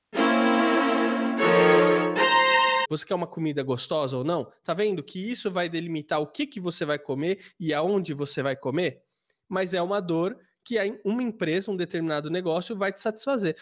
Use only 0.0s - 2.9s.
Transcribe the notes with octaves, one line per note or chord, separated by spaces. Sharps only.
A#3 C4 C#4 E4
D#3 F3 A4 C#5
C5 A#5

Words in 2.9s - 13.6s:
Você quer uma comida gostosa ou não? Tá vendo que isso vai delimitar o que, que você vai comer e aonde você vai comer? Mas é uma dor que uma empresa, um determinado negócio vai te satisfazer.